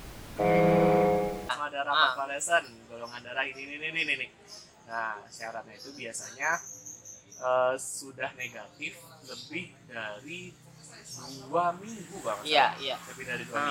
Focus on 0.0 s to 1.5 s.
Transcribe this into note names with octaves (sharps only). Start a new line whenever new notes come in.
G#2 E3 F#3 G3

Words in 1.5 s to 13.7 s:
plasma darah Ah. konvalesen golongan darah ini ini ini ini. Nah syaratnya itu biasanya eh, sudah negatif lebih dari dua minggu bang iya iya lebih dari dua Ah.